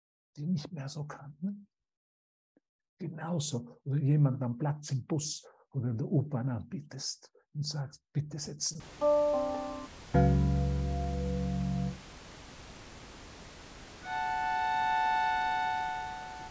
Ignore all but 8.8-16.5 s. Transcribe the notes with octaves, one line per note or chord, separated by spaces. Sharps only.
D4
C4
A5
C#2 C#3 F#3 B4 F5
F#5 A5